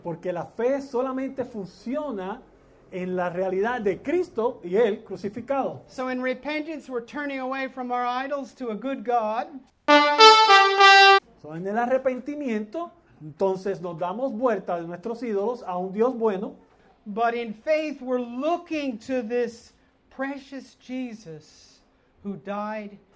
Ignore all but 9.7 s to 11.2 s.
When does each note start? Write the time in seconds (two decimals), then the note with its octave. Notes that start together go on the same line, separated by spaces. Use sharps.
9.89 D4
10.19 A4
10.49 G4
10.79 G4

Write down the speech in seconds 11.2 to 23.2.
So, en el arrepentimiento, entonces nos damos vuelta de nuestros ídolos a un Dios bueno, But in faith, we're looking to this precious Jesus who died